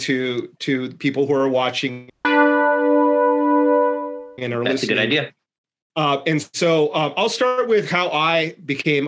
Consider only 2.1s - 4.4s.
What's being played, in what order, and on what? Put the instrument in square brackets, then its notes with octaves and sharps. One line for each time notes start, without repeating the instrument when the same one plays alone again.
[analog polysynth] D4 B4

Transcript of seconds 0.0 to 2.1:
to to people who are watching